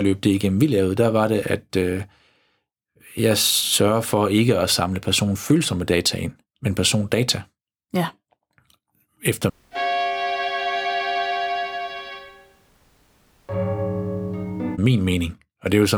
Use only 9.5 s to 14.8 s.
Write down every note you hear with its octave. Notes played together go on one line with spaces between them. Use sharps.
G4 C#5 F5
F#1 G#2 C#5
D#4
B3 D4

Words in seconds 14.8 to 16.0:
min mening. Og det er jo så